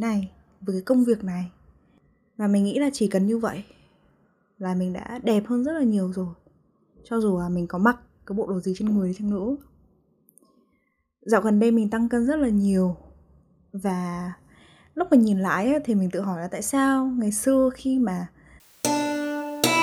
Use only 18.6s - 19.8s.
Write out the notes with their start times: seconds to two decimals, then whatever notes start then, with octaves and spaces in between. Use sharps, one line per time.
18.85 D4
19.64 E4